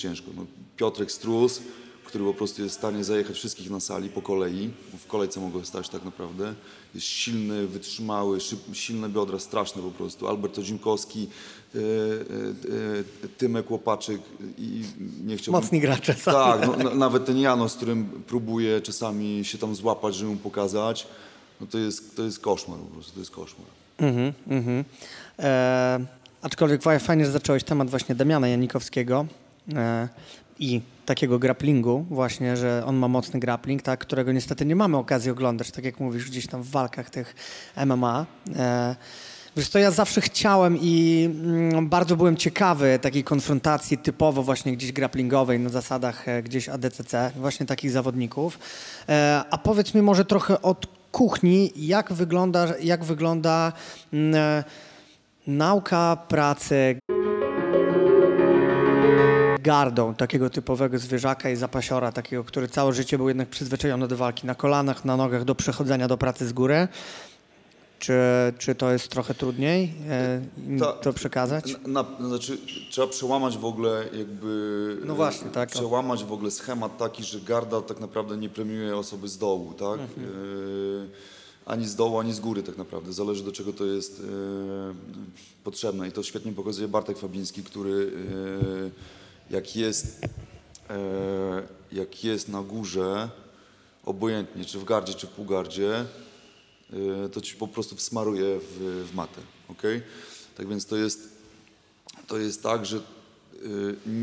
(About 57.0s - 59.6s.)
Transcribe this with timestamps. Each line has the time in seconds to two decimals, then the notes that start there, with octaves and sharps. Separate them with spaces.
57.09 G#3 F#4
57.25 G#3
57.42 C#4
57.57 F3
57.73 C#4 G4
57.90 F3
57.95 F#4
58.06 F3 G4
58.17 F#4
58.22 C#4
58.38 C#2 F4
58.54 C#3
58.59 F#4
58.69 C#3
58.81 C#2 G#4
59.02 C#3 A4
59.18 C#3